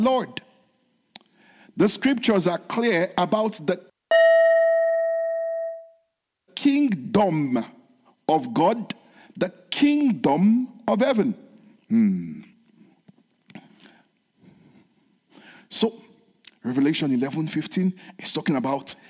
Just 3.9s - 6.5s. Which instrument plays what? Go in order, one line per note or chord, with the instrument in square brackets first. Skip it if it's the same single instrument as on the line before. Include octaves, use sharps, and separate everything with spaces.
[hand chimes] E5 A#6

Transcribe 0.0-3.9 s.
Lord. The scriptures are clear about the